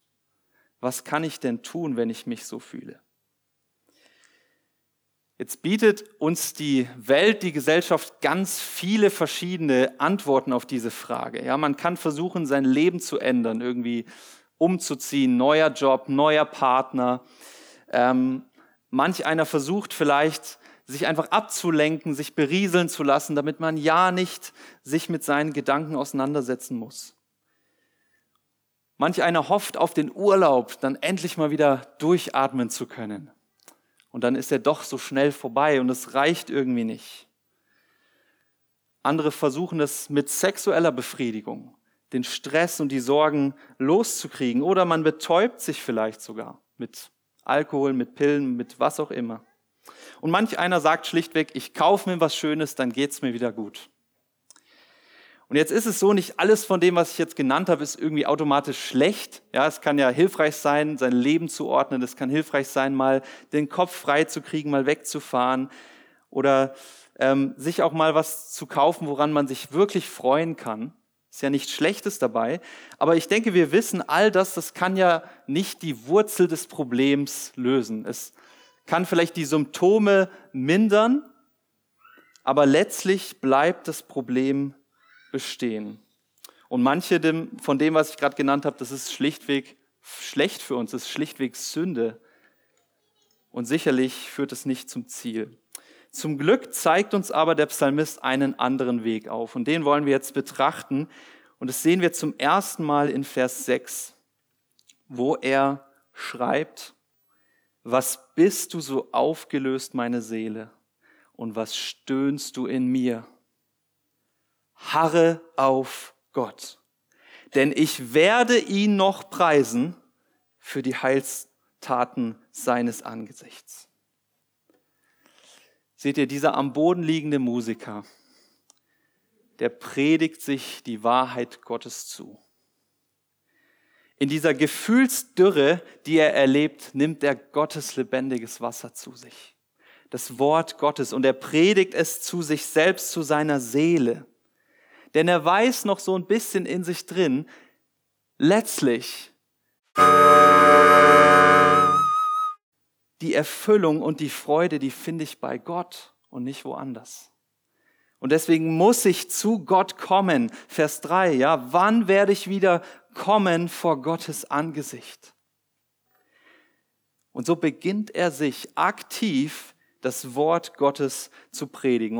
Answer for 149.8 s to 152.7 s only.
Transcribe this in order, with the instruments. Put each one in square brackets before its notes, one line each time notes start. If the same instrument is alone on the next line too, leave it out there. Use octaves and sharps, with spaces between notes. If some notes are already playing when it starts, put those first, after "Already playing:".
[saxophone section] F#2 D3 [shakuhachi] D#6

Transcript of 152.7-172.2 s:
die Erfüllung und die Freude, die finde ich bei Gott und nicht woanders. Und deswegen muss ich zu Gott kommen. Vers 3, ja, wann werde ich wieder kommen vor Gottes Angesicht? Und so beginnt er sich aktiv das Wort Gottes zu predigen.